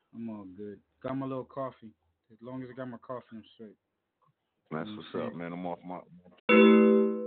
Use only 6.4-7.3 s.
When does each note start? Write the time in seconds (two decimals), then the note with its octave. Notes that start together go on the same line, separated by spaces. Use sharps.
6.49 A3 E4 G4 B4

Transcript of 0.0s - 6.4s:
I'm all good. Got my little coffee. As long as I got my coffee, I'm straight. That's what's up, man. I'm off my, my